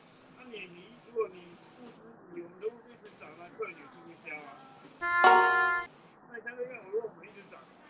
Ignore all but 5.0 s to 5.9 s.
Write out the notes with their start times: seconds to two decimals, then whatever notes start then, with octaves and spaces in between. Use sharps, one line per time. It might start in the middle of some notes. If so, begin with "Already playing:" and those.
5.02 F4
5.24 F#4 A#4